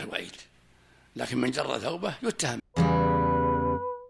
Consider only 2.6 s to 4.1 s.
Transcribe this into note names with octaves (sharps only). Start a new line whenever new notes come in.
E2 C#3 G3 B4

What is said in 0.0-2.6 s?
الوعيد. لكن من جر ثوبه يتهم